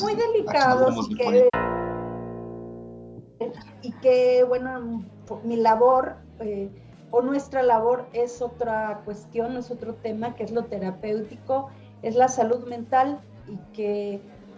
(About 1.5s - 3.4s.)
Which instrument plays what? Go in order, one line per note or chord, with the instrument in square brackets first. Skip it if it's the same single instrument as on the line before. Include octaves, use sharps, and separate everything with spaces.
[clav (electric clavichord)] A#1 F4 B4 E5 A#5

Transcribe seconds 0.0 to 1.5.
Muy delicados